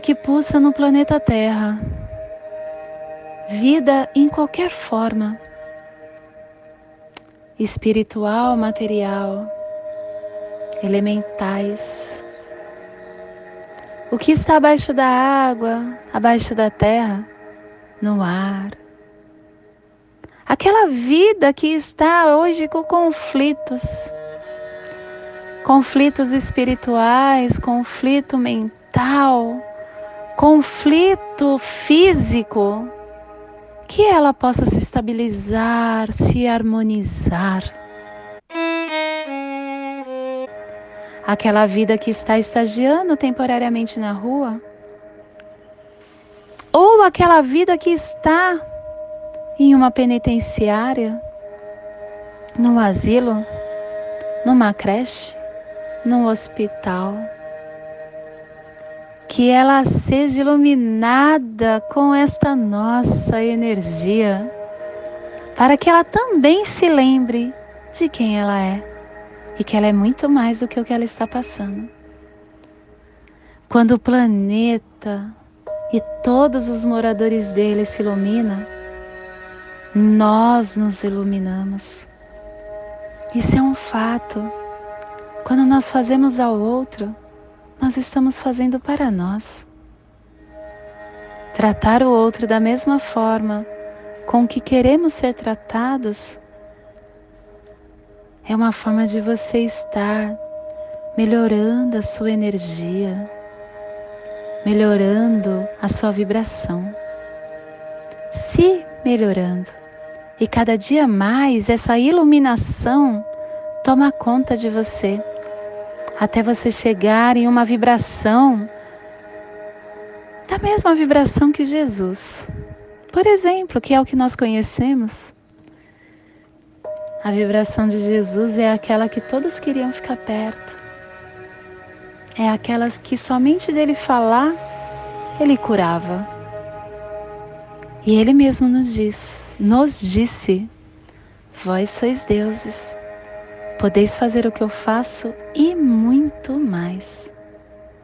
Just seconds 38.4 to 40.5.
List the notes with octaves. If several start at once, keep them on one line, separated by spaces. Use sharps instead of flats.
E4
D#4
C#4
C4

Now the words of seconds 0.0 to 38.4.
que pulsa no planeta Terra, vida em qualquer forma, espiritual, material, elementais. O que está abaixo da água, abaixo da terra, no ar, aquela vida que está hoje com conflitos, conflitos espirituais, conflito mental, conflito físico, que ela possa se estabilizar, se harmonizar.